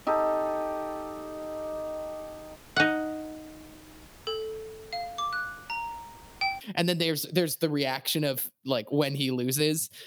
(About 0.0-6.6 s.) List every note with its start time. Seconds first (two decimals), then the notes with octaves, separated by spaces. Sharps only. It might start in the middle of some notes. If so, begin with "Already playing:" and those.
0.07 D#4 G4 A4
2.76 D#4 F#5
4.27 A4
4.93 F5
5.18 D6
5.33 F#6
5.70 A#5
6.41 G5